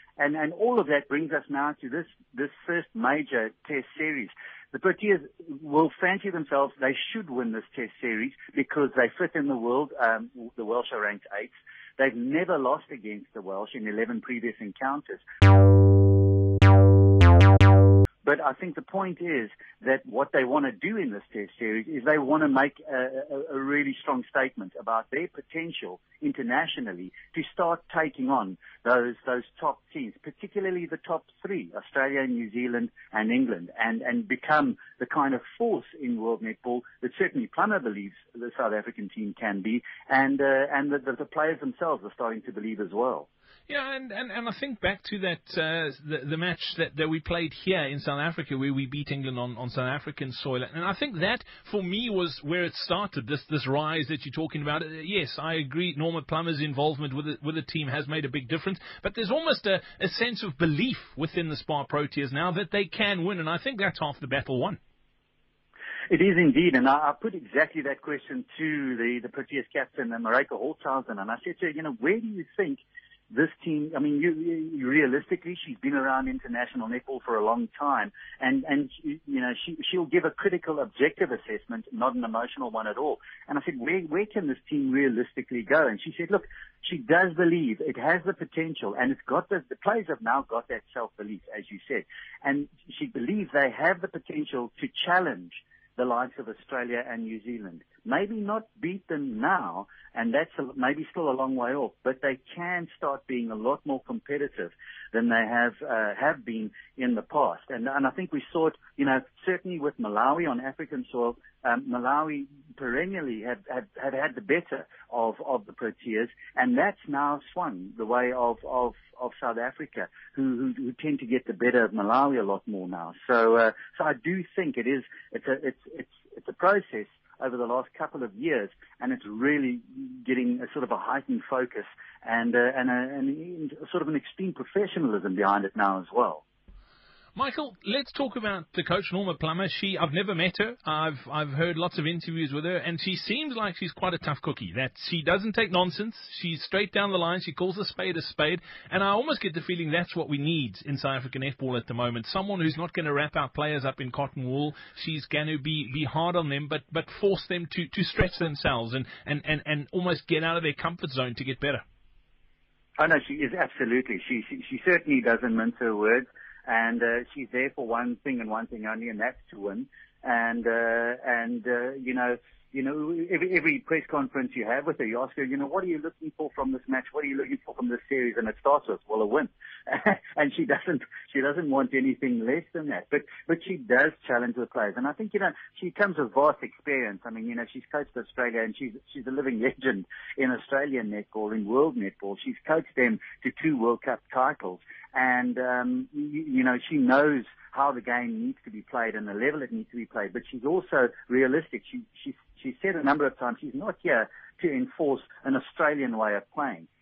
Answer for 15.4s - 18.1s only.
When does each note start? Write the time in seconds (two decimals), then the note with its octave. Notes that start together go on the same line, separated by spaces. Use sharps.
15.42 G2
16.62 G2
17.21 F2
17.41 G2
17.61 G2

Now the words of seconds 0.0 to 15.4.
And, and all of that brings us now to this, this first major test series. The Proteas will fancy themselves, they should win this test series because they fit in the world, um, the Welsh are ranked eighth. They've never lost against the Welsh in 11 previous encounters.